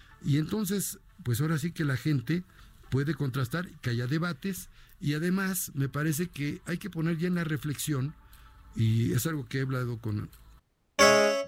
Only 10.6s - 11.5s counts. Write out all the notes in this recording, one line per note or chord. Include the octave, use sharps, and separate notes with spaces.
G#3 C#4 C#5 E5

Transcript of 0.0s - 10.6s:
Y entonces, pues ahora sí que la gente puede contrastar, que haya debates y además me parece que hay que poner ya en la reflexión, y es algo que he hablado con,